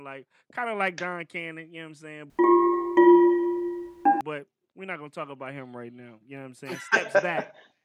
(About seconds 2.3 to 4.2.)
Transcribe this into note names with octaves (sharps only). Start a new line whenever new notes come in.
F4
G4
F4
D4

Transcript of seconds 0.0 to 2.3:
Like kind of like Don Cannon, you know what I'm saying?